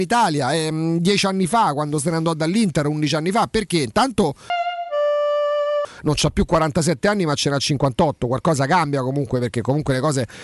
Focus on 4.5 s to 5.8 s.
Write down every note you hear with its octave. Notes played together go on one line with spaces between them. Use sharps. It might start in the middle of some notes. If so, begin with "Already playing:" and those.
Already playing: F5
D5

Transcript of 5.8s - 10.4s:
non c'ha più 47 anni, ma ce n'ha 58. Qualcosa cambia comunque, perché comunque le cose